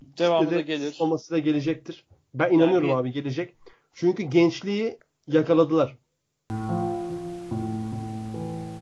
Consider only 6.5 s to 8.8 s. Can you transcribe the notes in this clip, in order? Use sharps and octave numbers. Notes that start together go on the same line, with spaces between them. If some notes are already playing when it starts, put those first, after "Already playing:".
Already playing: A2
F3
F3
A2
A2
E3